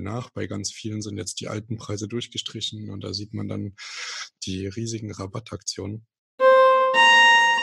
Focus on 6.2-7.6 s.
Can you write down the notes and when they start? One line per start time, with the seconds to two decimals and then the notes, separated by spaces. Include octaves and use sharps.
6.40 C5
6.94 A#5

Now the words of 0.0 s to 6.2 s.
nach. Bei ganz vielen sind jetzt die alten Preise durchgestrichen und da sieht man dann die riesigen Rabattaktionen.